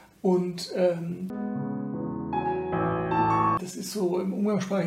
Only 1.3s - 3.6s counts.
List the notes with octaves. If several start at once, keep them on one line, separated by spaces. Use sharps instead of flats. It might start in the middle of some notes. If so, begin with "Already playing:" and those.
Already playing: G#3 B3
C#3
E2
F#3 G#5
A1
A2 A5
C#6